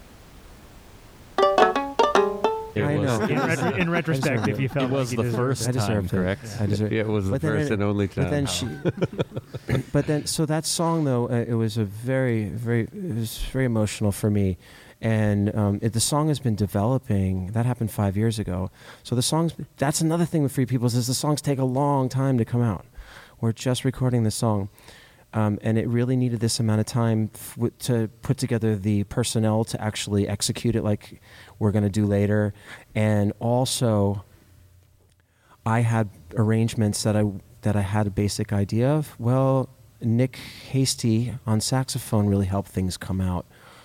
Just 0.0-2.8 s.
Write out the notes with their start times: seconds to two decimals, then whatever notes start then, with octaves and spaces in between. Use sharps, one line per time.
1.38 G4 D5
1.58 F#3 A3 F#4
1.76 C#4
1.99 A#4 D5
2.15 G3 G#3
2.44 A4